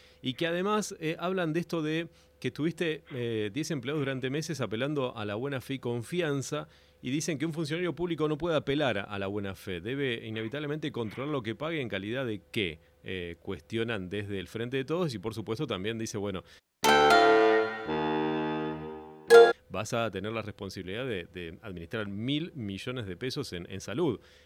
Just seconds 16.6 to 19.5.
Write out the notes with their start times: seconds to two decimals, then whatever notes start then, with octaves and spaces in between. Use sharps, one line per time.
16.84 D2 A4 G5
17.10 A2 F5
17.87 D#2
19.30 F2 A#4 F5 G#5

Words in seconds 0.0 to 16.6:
y que además eh, hablan de esto de que tuviste 10 eh, empleados durante meses apelando a la buena fe y confianza, y dicen que un funcionario público no puede apelar a la buena fe, debe inevitablemente controlar lo que pague en calidad de qué. cuestionan desde el frente de todos y por supuesto también dice, bueno,